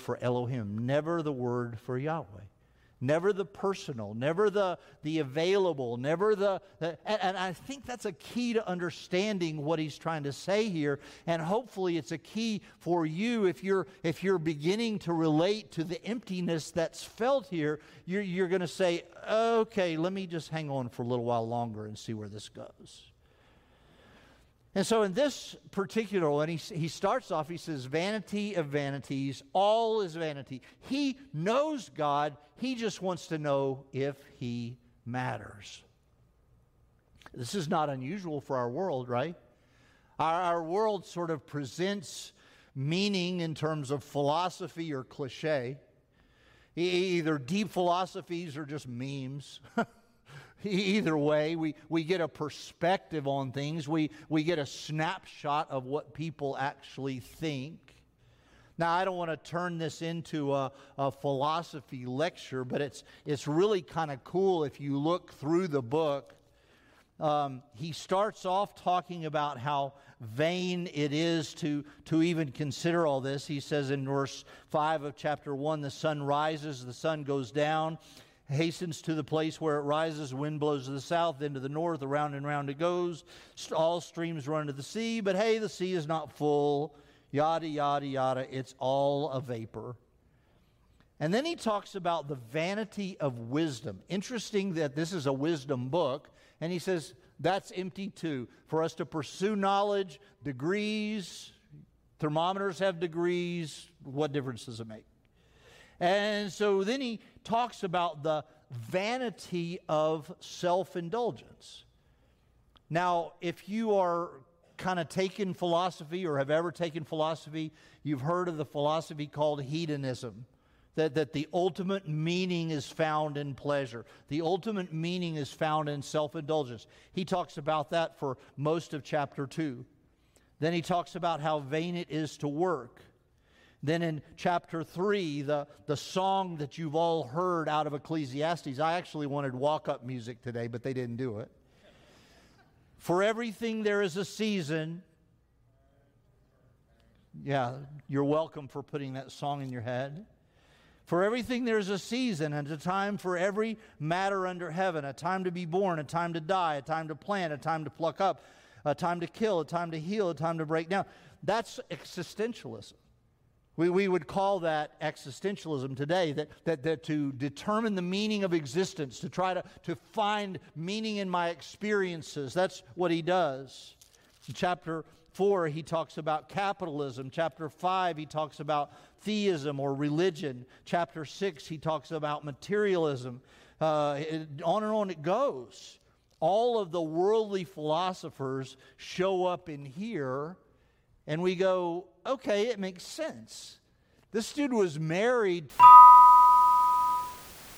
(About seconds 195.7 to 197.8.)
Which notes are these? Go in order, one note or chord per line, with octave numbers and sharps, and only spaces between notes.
B5 D#6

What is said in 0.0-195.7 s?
for Elohim, never the word for Yahweh. Never the personal, never the, the available, never the. the and, and I think that's a key to understanding what he's trying to say here. And hopefully, it's a key for you if you're, if you're beginning to relate to the emptiness that's felt here. You're, you're going to say, okay, let me just hang on for a little while longer and see where this goes. And so in this particular one, he, he starts off, he says, Vanity of vanities, all is vanity. He knows God, he just wants to know if he matters. This is not unusual for our world, right? Our, our world sort of presents meaning in terms of philosophy or cliche. Either deep philosophies or just memes. Either way, we, we get a perspective on things, we, we get a snapshot of what people actually think. Now, I don't want to turn this into a, a philosophy lecture, but it's, it's really kind of cool if you look through the book. Um, he starts off talking about how vain it is to, to even consider all this. He says in verse 5 of chapter 1 the sun rises, the sun goes down hastens to the place where it rises. Wind blows to the south, then to the north, around and round it goes. All streams run to the sea, but hey, the sea is not full. Yada, yada, yada. It's all a vapor. And then he talks about the vanity of wisdom. Interesting that this is a wisdom book. And he says that's empty too. For us to pursue knowledge, degrees, thermometers have degrees. What difference does it make? And so then he talks about the vanity of self indulgence. Now, if you are kind of taken philosophy or have ever taken philosophy, you've heard of the philosophy called hedonism. That, that the ultimate meaning is found in pleasure. The ultimate meaning is found in self indulgence. He talks about that for most of chapter 2. Then he talks about how vain it is to work. Then in chapter 3, the, the song that you've all heard out of Ecclesiastes, I actually wanted walk up music today, but they didn't do it. For everything there is a season. Yeah, you're welcome for putting that song in your head. For everything there's a season and a time for every matter under heaven, a time to be born, a time to die, a time to plant, a time to pluck up, a time to kill, a time to heal, a time to break down. That's existentialism. We, we would call that existentialism today, that, that, that to determine the meaning of existence, to try to, to find meaning in my experiences. That's what he does. In chapter 4, he talks about capitalism. Chapter 5, he talks about theism or religion. Chapter 6, he talks about materialism. Uh, it, on and on it goes. All of the worldly philosophers show up in here and we go, okay, it makes sense. This dude was married